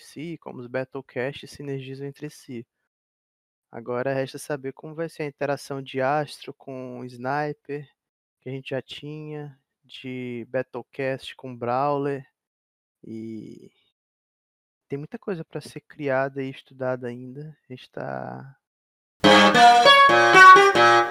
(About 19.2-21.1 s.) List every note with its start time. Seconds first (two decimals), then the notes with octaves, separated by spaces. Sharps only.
19.24 G2
19.54 A#3
19.85 C#5
20.09 A#2
20.34 F#4
20.56 G4
20.75 A#2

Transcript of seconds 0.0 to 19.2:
si, como os Battlecasts sinergizam entre si. Agora resta saber como vai ser a interação de Astro com Sniper, que a gente já tinha, de Battlecast com Brawler, e tem muita coisa pra ser criada e estudada ainda. A gente tá